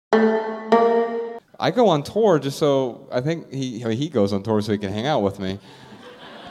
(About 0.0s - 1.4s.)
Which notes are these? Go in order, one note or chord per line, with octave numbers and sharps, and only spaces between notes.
A3
A#3